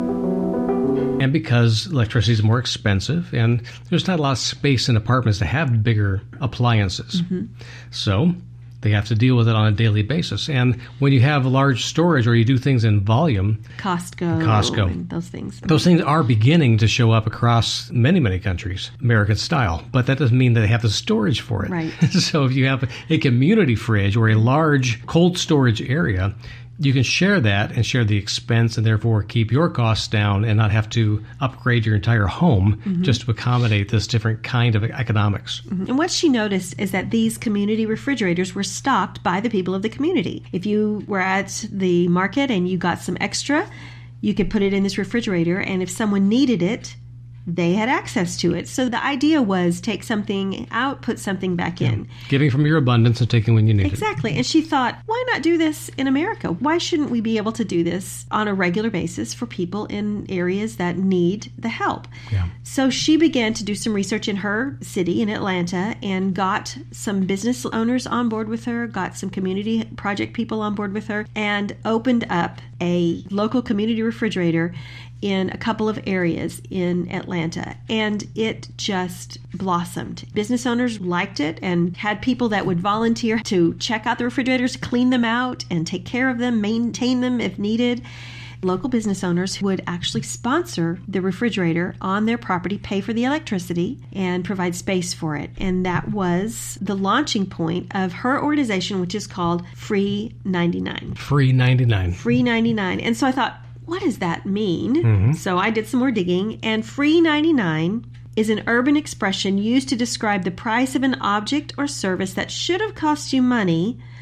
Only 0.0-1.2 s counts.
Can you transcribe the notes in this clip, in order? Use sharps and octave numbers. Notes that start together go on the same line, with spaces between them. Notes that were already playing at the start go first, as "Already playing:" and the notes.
Already playing: F#3 B3 E4
G4
F#3
E4
B3
G4
C#3
B3